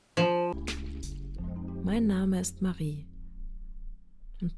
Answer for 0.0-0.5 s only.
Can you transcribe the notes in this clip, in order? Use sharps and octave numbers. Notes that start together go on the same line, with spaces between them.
F3